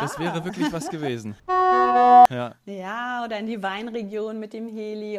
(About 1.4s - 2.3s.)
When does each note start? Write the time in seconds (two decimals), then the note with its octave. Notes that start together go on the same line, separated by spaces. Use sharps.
1.49 F#4
1.71 B3
1.94 B3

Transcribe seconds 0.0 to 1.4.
das wäre wirklich was gewesen.